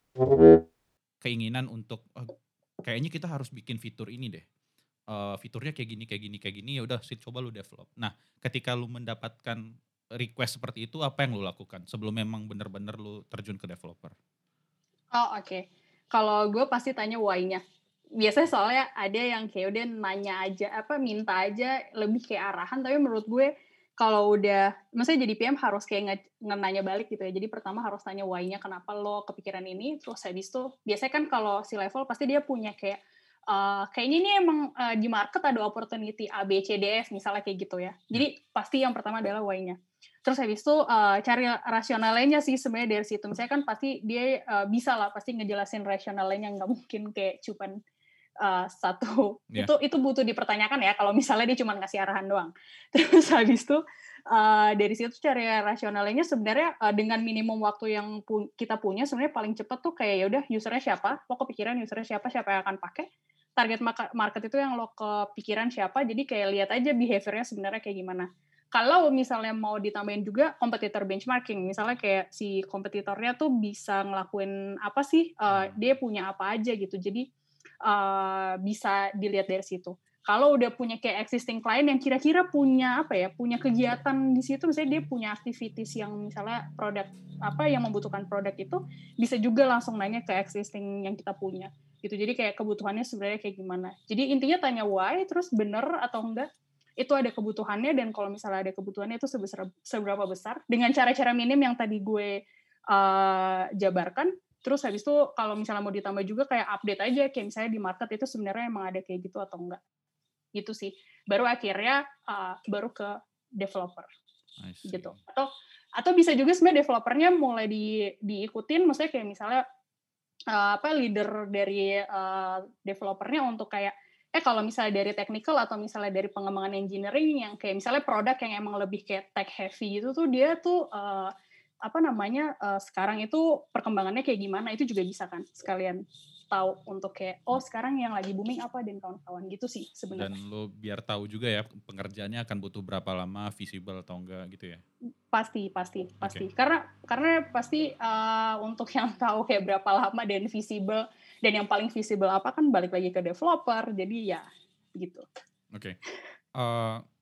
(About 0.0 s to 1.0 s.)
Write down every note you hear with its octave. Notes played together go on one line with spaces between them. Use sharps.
C3
F#2
C#3
E2